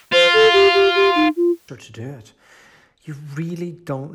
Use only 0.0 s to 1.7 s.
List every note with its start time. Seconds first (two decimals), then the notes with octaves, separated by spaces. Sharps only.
0.12 F4 C5
0.33 A4
0.54 G4
0.74 G4
0.95 G4
1.15 D#4
1.36 F4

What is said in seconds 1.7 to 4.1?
her to do it. You really don't